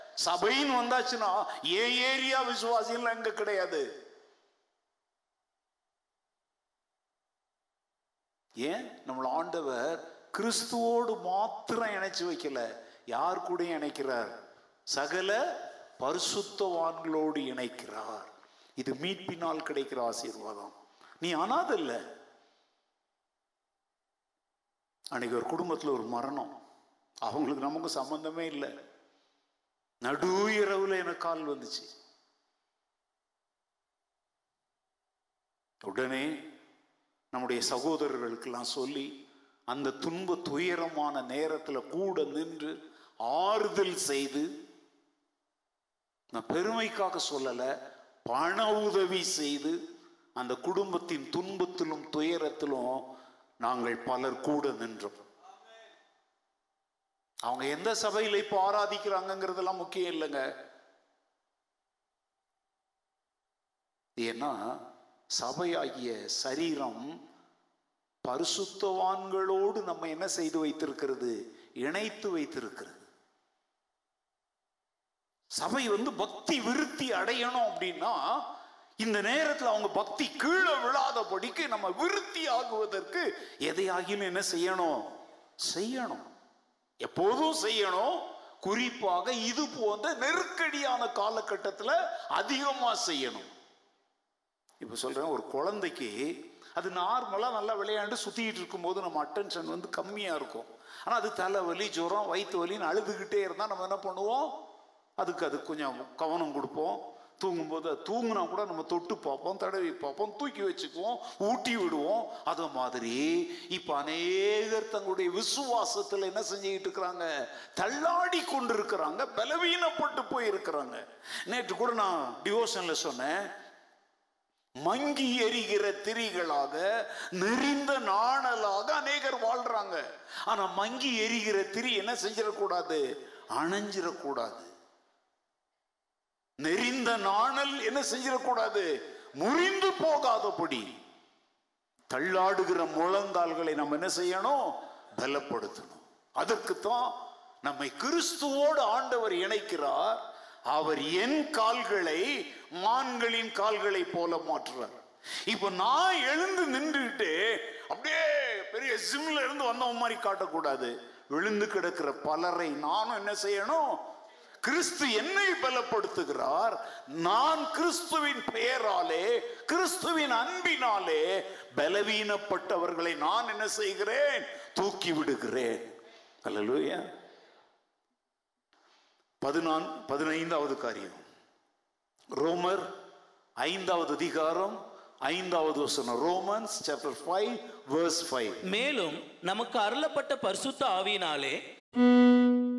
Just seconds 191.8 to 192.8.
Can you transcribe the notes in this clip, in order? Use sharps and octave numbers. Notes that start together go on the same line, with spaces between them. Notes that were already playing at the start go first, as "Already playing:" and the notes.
B3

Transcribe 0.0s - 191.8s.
சபைன்னு வந்தாச்சுன்னா ஏன் ஏரியா விசுவாசியெல்லாம் அங்க கிடையாது. ஏன்? நம்மள ஆண்டவர் கிறிஸ்துவோடு மாத்திரம் இணைச்சு வைக்கல. யார் கூட இணைக்கிறார்? சகல பரிசுத்தவான்களோடு இணைக்கிறார். இது மீட்பினால் கிடைக்கிற ஆசீர்வாதம். நீ அனாதை அன்னைக்கு ஒரு குடும்பத்தில் ஒரு மரணம். அவங்களுக்கு நமக்கு சம்பந்தமே இல்லை. நடு இரவுல எனக்கு கால் வந்துச்சு. உடனே நம்முடைய சகோதரர்களுக்கெல்லாம் சொல்லி அந்த துன்ப துயரமான நேரத்தில் கூட நின்று ஆறுதல் செய்து நான் பெருமைக்காக சொல்லலை பண உதவி செய்து அந்த குடும்பத்தின் துன்பத்திலும் துயரத்திலும் நாங்கள் பலர் கூட நின்றோம். அவங்க எந்த சபையில் இப்போ ஆராதிக்கிறாங்கிறதெல்லாம் முக்கியம் இல்லைங்க. ஏன்னா சபையாகிய சரீரம் பரிசுத்தவான்களோடு நம்ம என்ன செய்து வைத்திருக்கிறது? இணைத்து வைத்திருக்கிறது. சபை வந்து பக்தி விருத்தி அடையணும் அப்படின்னா இந்த நேரத்தில் அவங்க பக்தி கீழே விழாதபடிக்கு நம்ம விருத்தி ஆகுவதற்கு எதையாகியும் என்ன செய்யணும்? செய்யணும். எப்போதும் செய்யணும். குறிப்பாக இது போன்ற நெருக்கடியான காலகட்டத்தில் அதிகமாக செய்யணும். இப்போ சொல்கிறேன் ஒரு குழந்தைக்கு அது நார்மலாக நல்லா விளையாண்டு சுற்றிக்கிட்டு இருக்கும்போது நம்ம அட்டென்ஷன் வந்து கம்மியாக இருக்கும். ஆனால் அது தலைவலி ஜுரம் வயிற்று வலின்னு அழுதுகிட்டே இருந்தால் நம்ம என்ன பண்ணுவோம்? அதுக்கு அது கொஞ்சம் கவனம் கொடுப்போம். தூங்கும்போது அது கூட நம்ம தொட்டு பார்ப்போம் தடவி பார்ப்போம் தூக்கி வச்சுக்குவோம் ஊட்டி விடுவோம். அது மாதிரி இப்போ அநேகர் தங்களுடைய விசுவாசத்தில் என்ன செஞ்சுக்கிட்டு இருக்கிறாங்க? தள்ளாடி கொண்டு இருக்கிறாங்க பலவீனப்பட்டு போயிருக்கிறாங்க. நேற்று கூட நான் டிவோஷனில் சொன்னேன். மங்கி எரிகிற திரிகளாக நெறிந்த நாணலாக அநேகர் வாழ்றாங்க. ஆனா மங்கி எரிகிற திரி என்ன செஞ்சிடக்கூடாது? அணைஞ்சிடக்கூடாது. நெறிந்த நாணல் என்ன செஞ்சிடக்கூடாது? முறிந்து போகாதபடி. தள்ளாடுகிற முழங்கால்களை நம்ம என்ன செய்யணும்? பலப்படுத்தணும். அதற்குத்தான் நம்மை கிறிஸ்துவோடு ஆண்டவர் இணைக்கிறார். அவர் என் கால்களை மான்களின் கால்களை போல மாற்றுறார். இப்ப நான் எழுந்து நின்றுட்டு அப்படியே பெரிய ஜிம்ல இருந்து வந்தவன் மாதிரி காட்டக்கூடாது. விழுந்து கிடக்கிற பலரை நானும் என்ன செய்யணும்? கிறிஸ்து என்னை பலப்படுத்துகிறார். நான் கிறிஸ்துவின் பெயராலே கிறிஸ்துவின் அன்பினாலே பலவீனப்பட்டவர்களை நான் என்ன செய்கிறேன்? தூக்கி விடுகிறேன். அல்லேலூயா. பதினான் பதினைந்தாவது காரியம். ரோமர் ஐந்தாவது அதிகாரம் ஐந்தாவது வசனம். Romans chapter five verse five மேலும் நமக்கு அருளப்பட்ட பரிசுத்த ஆவியினாலே